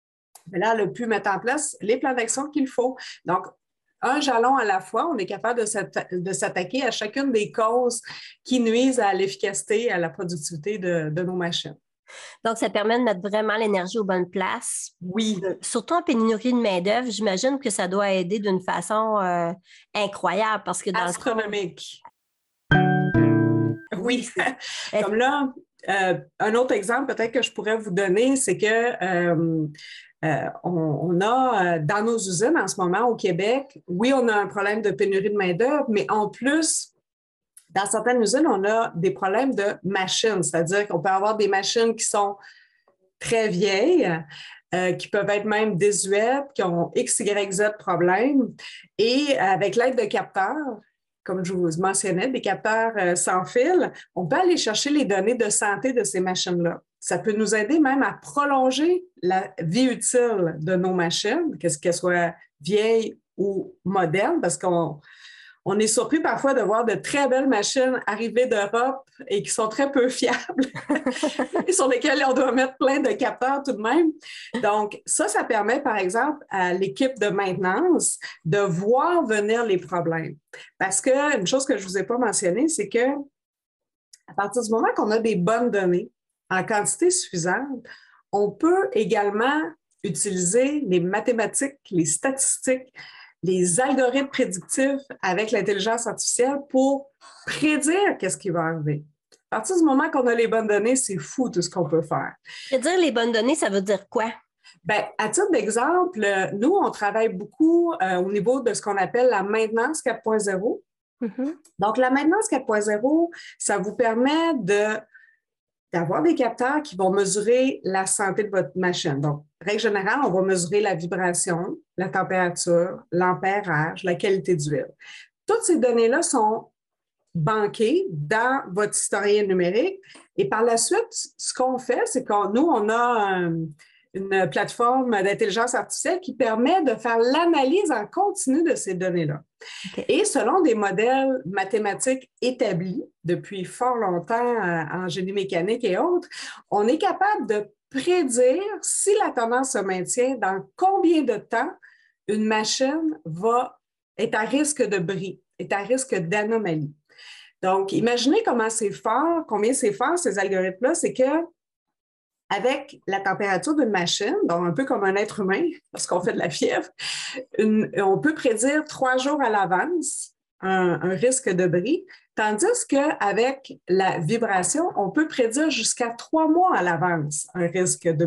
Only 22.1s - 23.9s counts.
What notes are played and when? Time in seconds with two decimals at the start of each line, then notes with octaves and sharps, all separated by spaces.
22.71 D3 F#3 F#5 G6
23.14 A#2 D3 E4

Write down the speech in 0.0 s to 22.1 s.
ben là, elle a pu mettre en place les plans d'action qu'il faut. Donc, un jalon à la fois, on est capable de s'attaquer à chacune des causes qui nuisent à l'efficacité et à la productivité de nos machines. Donc, ça permet de mettre vraiment l'énergie aux bonnes places. Oui. Euh, surtout en pénurie de main-d'œuvre, j'imagine que ça doit aider d'une façon euh, incroyable parce que dans Astronomique.